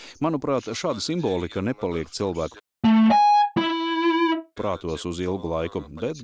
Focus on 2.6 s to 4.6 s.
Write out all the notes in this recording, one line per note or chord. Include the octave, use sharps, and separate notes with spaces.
A3
G#5
E4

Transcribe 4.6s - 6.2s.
prātos uz ilgu laiku, bet